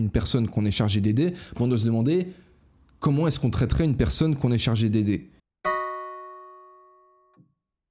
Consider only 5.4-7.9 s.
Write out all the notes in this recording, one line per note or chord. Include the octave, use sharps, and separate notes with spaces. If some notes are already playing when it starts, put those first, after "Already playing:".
F#4 D#5 B5